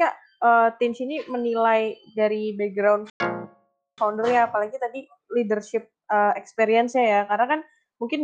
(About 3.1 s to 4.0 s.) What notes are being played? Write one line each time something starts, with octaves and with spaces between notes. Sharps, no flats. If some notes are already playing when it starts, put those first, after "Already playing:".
A#2 F3 G#3 C#5 F5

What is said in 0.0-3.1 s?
Kak, eee, tim sini menilai dari background